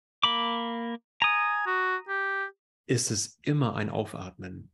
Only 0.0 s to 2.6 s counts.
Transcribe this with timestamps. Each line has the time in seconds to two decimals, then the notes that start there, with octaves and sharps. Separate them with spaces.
0.23 A#3 B5 D6
1.22 G#5 A#5 D#6
1.66 F#4
2.09 G4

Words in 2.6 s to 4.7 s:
ist es immer ein Aufatmen.